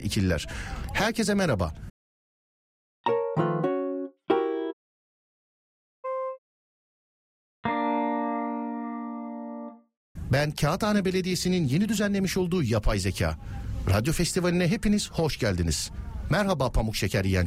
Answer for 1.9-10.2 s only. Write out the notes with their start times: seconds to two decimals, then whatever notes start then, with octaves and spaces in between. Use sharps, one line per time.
3.06 A#4 C#5 A5 A#5
3.37 D#3 F3 A3 F4 B4
3.63 C#4 F#4 C#5
4.30 E4 F#4 G4 A#4 G5
6.04 C5
7.65 A#3 D4